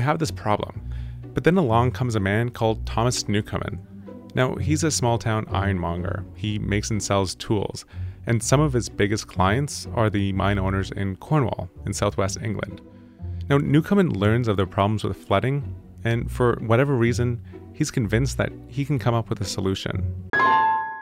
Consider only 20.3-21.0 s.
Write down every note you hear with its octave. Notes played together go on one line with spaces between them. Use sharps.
G#6
C6
A5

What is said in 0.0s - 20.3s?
have this problem. But then along comes a man called Thomas Newcomen. Now, he's a small town ironmonger. He makes and sells tools, and some of his biggest clients are the mine owners in Cornwall, in southwest England. Now, Newcomen learns of their problems with flooding and for whatever reason, he's convinced that he can come up with a solution.